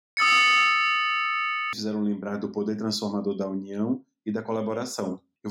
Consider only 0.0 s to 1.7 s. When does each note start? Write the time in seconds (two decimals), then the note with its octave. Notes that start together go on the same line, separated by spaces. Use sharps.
0.17 D#6 E6 A6 C#7